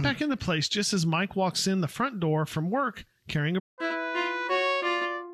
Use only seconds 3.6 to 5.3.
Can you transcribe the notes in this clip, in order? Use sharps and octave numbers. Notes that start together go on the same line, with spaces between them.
E4 B4
F4
F#4 C#5
F4 D5